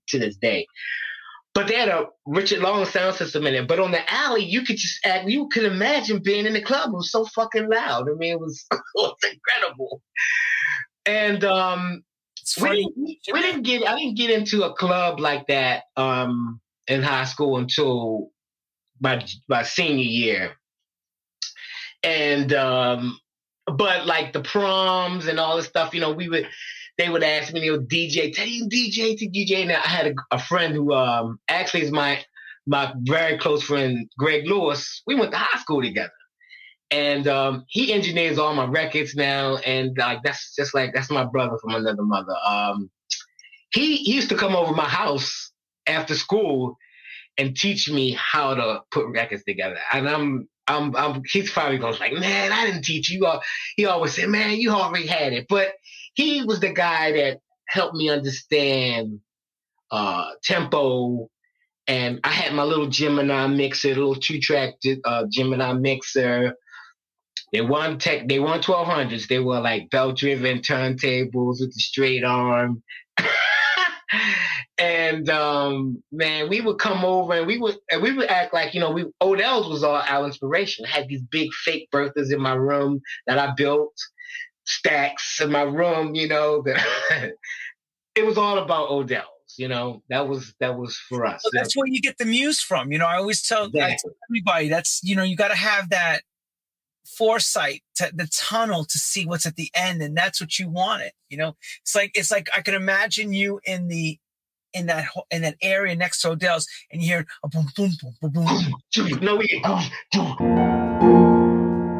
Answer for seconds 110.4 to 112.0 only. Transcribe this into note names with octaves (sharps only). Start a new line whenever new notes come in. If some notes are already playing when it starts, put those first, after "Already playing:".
Already playing: F2 F3 A#3 F5
F#5
F2 F3 A#3 G#5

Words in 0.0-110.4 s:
to this day. But they had a Richard Long sound system in it. But on the alley, you could just act, you could imagine being in the club. It was so fucking loud. I mean, it was, it was incredible. And um, we didn't, we didn't get, I didn't get into a club like that um, in high school until my, my senior year. And, um, but like the proms and all this stuff, you know, we would, they would ask me, you know, DJ, tell you DJ to DJ. Now I had a, a friend who um, actually is my my very close friend, Greg Lewis. We went to high school together. And um, he engineers all my records now, and like that's just like that's my brother from another mother. Um, he, he used to come over my house after school and teach me how to put records together. And I'm I'm, I'm, he's probably going like, man, I didn't teach you. He always said, man, you already had it. But he was the guy that helped me understand uh, tempo. And I had my little Gemini mixer, little two track uh, Gemini mixer. They weren't tech, they weren't 1200s. They were like belt driven turntables with the straight arm. and um, man, we would come over and we would and we would act like you know we Odell's was all our inspiration. I had these big fake Berthas in my room that I built, stacks in my room, you know, that it was all about Odell's, you know, that was, that was for us. Well, that's where you get the muse from. You know, I always tell, exactly. Tell everybody that's, you know, you got to have that foresight to the tunnel to see what's at the end. And that's what you wanted. You know, it's like, it's like, I can imagine you in the, in that in that area next to Odell's, and you hear a boom, boom, boom, boom, boom. No, we